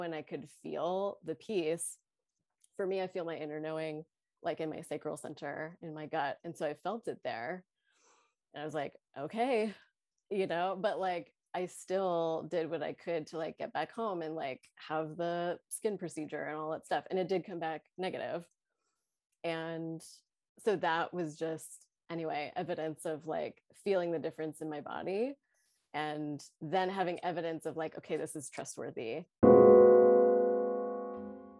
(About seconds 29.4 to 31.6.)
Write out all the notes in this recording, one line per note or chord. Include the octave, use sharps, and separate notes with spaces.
G#3 A#3 C4 F4 F#4 B4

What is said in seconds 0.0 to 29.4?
And I could feel the peace. For me, I feel my inner knowing like in my sacral center in my gut. And so I felt it there. And I was like, okay, you know, but like I still did what I could to like get back home and like have the skin procedure and all that stuff. And it did come back negative. And so that was just, anyway, evidence of like feeling the difference in my body and then having evidence of like, okay, this is trustworthy.